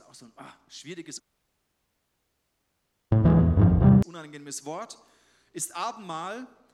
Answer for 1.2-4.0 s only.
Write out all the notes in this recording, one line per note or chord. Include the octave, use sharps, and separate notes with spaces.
A2
D2 E3 G3 G#3
E2
F2 G#2 F3
G#1 D#2
E2 C3 D#3 G3